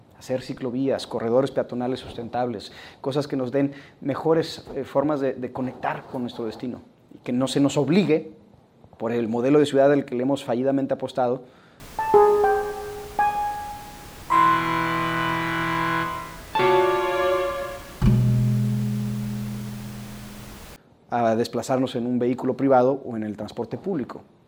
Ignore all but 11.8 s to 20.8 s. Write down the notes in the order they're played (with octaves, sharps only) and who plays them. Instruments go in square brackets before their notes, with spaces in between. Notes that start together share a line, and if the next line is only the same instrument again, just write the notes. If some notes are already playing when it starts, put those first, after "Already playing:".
[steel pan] A5
G#4
G5
G#5
[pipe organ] B2 E3 E4 [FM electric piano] B5 C6
[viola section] F4 C#5 D5 [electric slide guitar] F#4 A5
[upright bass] B2 G#3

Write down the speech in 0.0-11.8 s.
hacer ciclovías, corredores peatonales sustentables, cosas que nos den mejores eh, formas de, de conectar con nuestro destino y que no se nos obligue, por el modelo de ciudad del que le hemos fallidamente apostado,